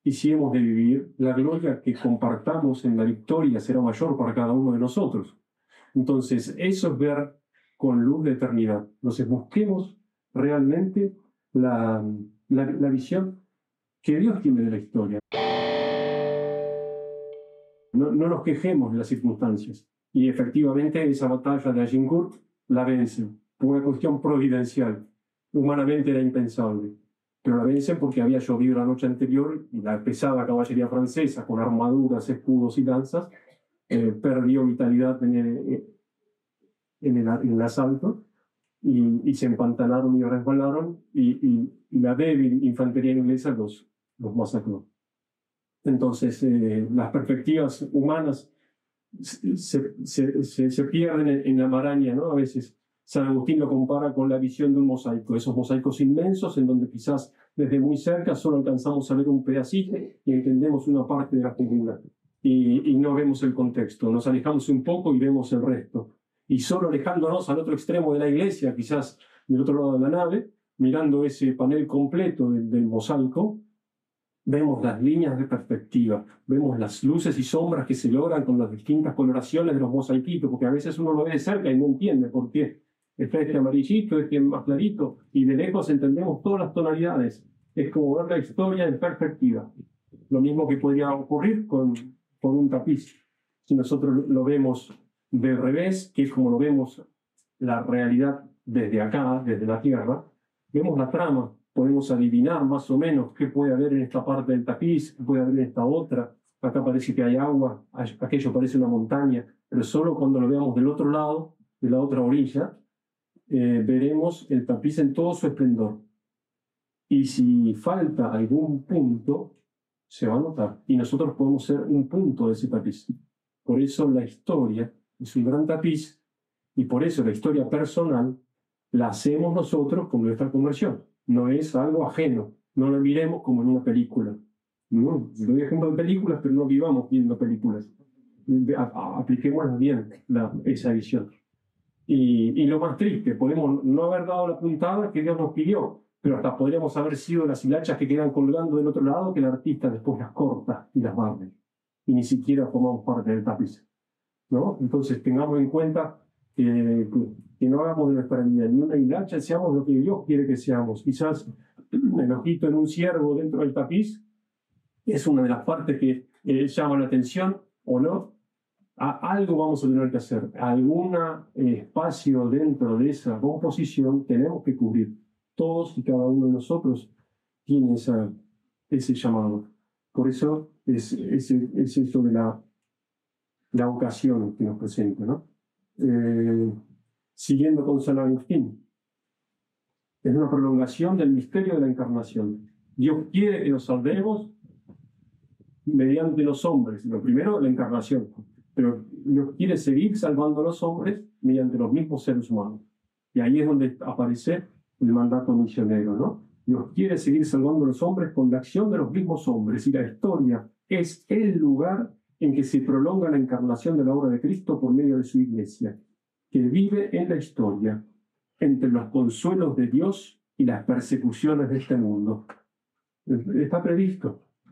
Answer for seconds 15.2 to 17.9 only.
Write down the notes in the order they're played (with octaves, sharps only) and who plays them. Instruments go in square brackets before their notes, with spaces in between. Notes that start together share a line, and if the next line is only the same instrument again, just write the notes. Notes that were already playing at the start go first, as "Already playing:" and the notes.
[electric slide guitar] A4 C#5 D5 F#5 G5